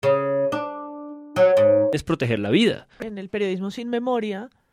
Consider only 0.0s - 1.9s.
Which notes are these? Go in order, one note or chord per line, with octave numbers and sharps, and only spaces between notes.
C#3
D4
F#3
G#2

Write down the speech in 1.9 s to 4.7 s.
es proteger la vida. En el periodismo sin memoria,